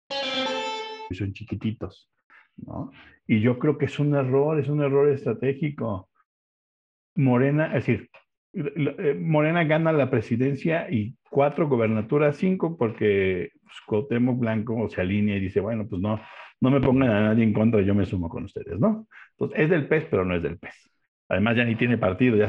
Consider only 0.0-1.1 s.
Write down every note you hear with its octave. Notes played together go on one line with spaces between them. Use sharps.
C#4
C4
C4
A4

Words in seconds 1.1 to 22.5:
hoy son chiquititos, ¿no? Y yo creo que es un error, es un error estratégico. Morena, es decir, Morena gana la presidencia y cuatro gobernaturas, cinco, porque pues, Cuauhtémoc Blanco se alinea y dice, bueno, pues no, no me pongan a nadie en contra, yo me sumo con ustedes, ¿no? Entonces, es del PES, pero no es del PES. Además, ya ni tiene partido, ya